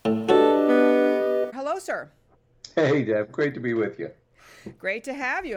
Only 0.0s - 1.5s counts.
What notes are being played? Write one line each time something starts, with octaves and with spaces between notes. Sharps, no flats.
A2
D4 F#4 G4 A4 B4 C#5 D#5
B3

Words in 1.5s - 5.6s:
Hello, sir. Hey, Deb. Great to be with you. Great to have you.